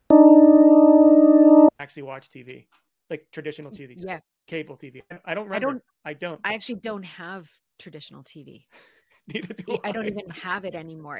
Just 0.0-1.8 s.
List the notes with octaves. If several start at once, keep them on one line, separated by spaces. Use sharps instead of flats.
D4 D#4